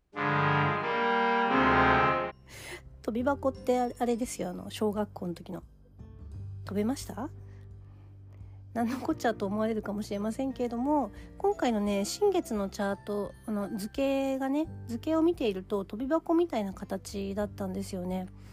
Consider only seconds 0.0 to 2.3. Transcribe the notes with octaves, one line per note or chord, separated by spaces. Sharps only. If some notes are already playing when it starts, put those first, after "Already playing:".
G2 D3 F3 G#3
G3 A#3
D2 C3 F3 G#3 C4